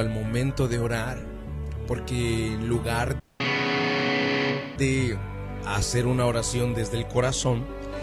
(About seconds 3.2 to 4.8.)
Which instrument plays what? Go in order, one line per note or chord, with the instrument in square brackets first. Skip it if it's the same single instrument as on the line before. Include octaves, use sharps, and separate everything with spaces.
[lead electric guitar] C#3 B3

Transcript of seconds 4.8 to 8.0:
de hacer una oración desde el corazón,